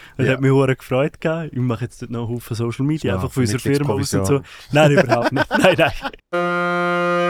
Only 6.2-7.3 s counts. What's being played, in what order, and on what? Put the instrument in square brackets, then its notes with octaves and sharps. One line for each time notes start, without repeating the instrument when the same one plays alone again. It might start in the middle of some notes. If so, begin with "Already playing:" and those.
[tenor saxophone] F3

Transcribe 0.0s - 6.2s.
Das Ja. hat mich sehr gefreut. gehabt. Ich mache jetzt dort noch einen Haufen Social Media, Ja, einfach für unsere Firma aus und so. Nein, überhaupt nicht. Nein, nein.